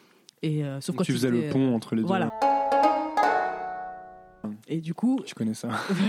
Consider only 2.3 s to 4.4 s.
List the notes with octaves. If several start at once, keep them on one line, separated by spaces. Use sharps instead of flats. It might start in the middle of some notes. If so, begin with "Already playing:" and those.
Already playing: A3
C#4
C#4
D#4
G#4
D#3 F#3 A3 F#4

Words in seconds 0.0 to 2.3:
Et, euh, sauf quand tu faisais le pont entre les Voilà.